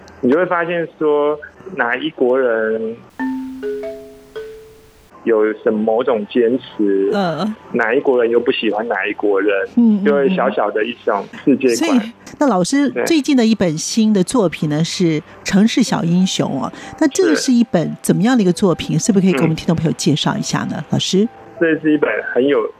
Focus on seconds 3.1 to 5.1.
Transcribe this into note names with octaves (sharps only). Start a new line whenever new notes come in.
C4
G#4
E5
A4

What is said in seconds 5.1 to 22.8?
有什么某种坚持，呃，哪一国人又不喜欢哪一国人，嗯，就会小小的一种世界所以观。，那老师最近的一本新的作品呢是《城市小英雄》哦。那这个是是一本怎么样的一个作品？是不是可以给我们嗯听众朋友介绍一下呢？老师，这是一本很有